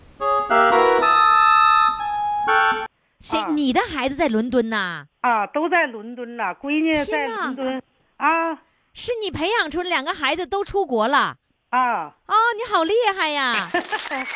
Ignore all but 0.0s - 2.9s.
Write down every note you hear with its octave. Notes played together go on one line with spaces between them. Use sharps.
G#4 C#5
A#3 G4 E5 F5 F#6
E4 F#4 A#4 B4 A#5
A5 D#6 E6
G#5
A4 G5 C#6 F6 F#6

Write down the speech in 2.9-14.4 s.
谁？啊你的孩子在伦敦呐？啊，都在伦敦呐。闺女在伦敦啊是你培养出两个孩子都出国了？啊。哦，你好厉害呀！